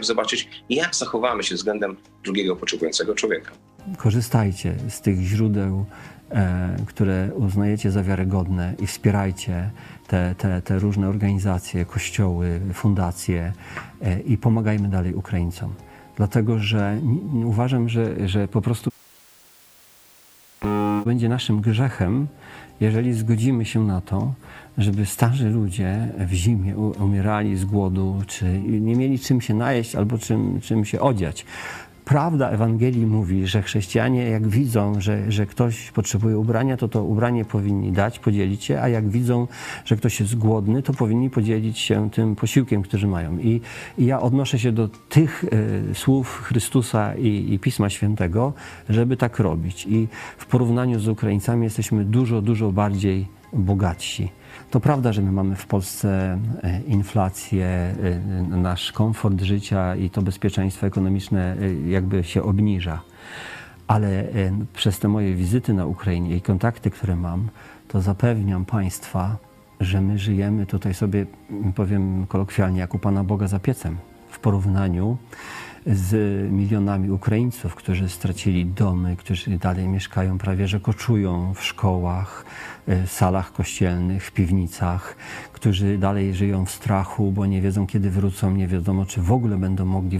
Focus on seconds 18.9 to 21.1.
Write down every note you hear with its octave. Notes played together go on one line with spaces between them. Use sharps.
G#2